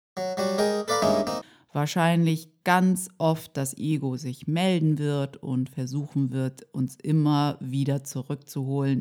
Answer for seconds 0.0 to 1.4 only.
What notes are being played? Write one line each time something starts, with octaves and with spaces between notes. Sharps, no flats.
F#3
F#3 G3 F#4
G#3 G#4 A#4 D#5 G5
A4 B4 D5 F5 A#5 B5
G2 G#3 A#3 C#4 D#4 E4
A#3 C4 D#4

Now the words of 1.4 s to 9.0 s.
wahrscheinlich ganz oft das Ego sich melden wird und versuchen wird, uns immer wieder zurückzuholen